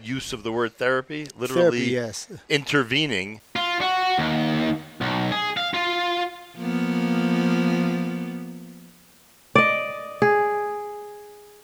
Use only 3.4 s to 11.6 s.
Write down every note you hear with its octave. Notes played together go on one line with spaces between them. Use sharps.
F4
F#4
D#2
B1
G#4
F5
F4
F3 A#3 B3
D5 D#5
G#4